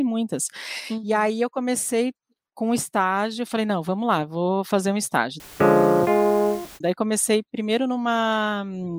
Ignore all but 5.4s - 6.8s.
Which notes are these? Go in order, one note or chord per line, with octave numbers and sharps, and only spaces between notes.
D3 F3 G#3 C#4
G#3 F4